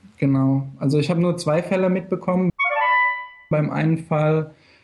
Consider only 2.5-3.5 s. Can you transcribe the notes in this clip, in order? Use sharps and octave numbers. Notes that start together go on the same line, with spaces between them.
C#6
F5
D5
A5
B5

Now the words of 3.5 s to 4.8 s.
Beim einen Fall